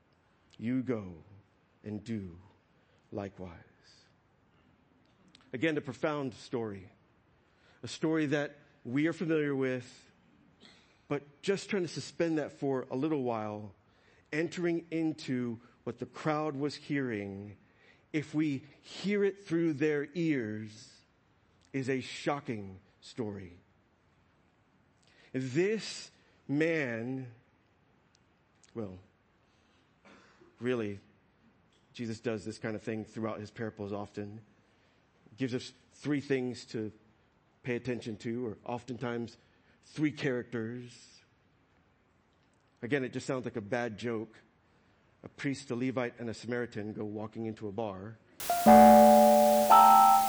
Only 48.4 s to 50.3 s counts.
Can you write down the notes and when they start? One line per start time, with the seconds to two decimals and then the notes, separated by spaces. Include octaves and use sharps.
48.50 F5
48.66 A3 D5 F#5 G#5
49.70 F5 G5 A5 A#5 E6